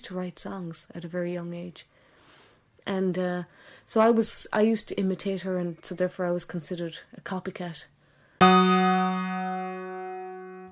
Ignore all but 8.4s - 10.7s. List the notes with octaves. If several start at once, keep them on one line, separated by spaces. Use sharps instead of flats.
F#3 F#5 D#6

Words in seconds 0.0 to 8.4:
to write songs at a very young age and uh, so I was I used to imitate her, and so therefore I was considered a copycat.